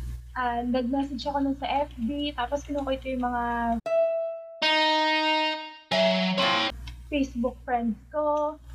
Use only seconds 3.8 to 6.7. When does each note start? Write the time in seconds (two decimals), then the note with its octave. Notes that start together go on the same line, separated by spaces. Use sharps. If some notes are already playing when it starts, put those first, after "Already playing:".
3.86 E5
4.62 D#4
5.92 F#3 E5 G#5
6.38 A#2 C4 C#5 G5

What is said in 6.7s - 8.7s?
Facebook friends ko.